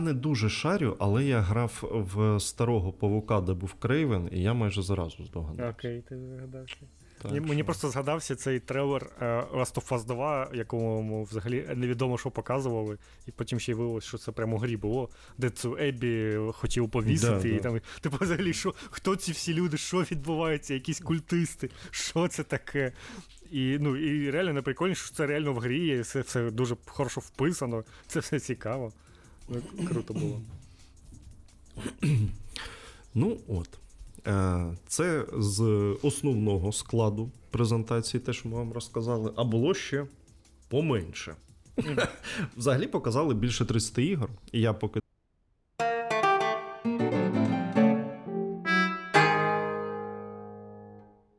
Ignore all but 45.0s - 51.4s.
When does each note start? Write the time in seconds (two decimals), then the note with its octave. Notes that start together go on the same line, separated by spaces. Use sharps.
45.80 A#3
46.10 A3
46.23 G4
46.40 A3
46.85 A#3
46.99 A#2 D4 F#4 A4
47.12 D#3 F#3 G3 D4 A4 C5
47.33 A2 C4 D4 E4
47.48 F3 G3 G4 G5
47.75 C#3 A3 A4 C#5 D5 F#5
48.26 F3 A3 G4
48.66 F#3 E4 F#4
49.14 G#2 D#3 G#4 G#5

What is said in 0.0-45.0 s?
не дуже шарю, але я грав в старого павука, де був Крейвен, і я майже зразу здогадався. Окей, ти здогадався. Так, Мені що... просто згадався цей трейлер е, Last of Us 2, якому взагалі невідомо, що показували, і потім ще й виявилося, що це прямо грі було, де цю Еббі хотів повісити. Да, і да. там, Типу, взагалі, що, хто ці всі люди, що відбувається, якісь культисти, що це таке? І ну, і реально не прикольно, що це реально в грі, і це все дуже хорошо вписано, це все цікаво. Ну, Круто було. Ну от. Е, це з основного складу презентації, те, що ми вам розказали, а було ще поменше. Взагалі показали більше 30 ігор, і я поки